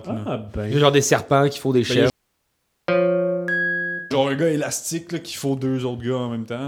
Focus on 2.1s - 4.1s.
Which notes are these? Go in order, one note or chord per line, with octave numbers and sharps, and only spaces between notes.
F3 C#5
G#6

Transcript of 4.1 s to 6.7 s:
genre un gars élastique là, qui faut deux autres gars en même temps.